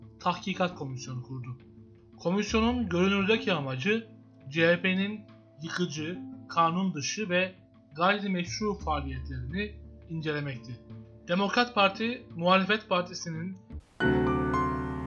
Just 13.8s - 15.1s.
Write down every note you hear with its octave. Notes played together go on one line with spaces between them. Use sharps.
D2 C3 F#3 A3 F#6
D6
C6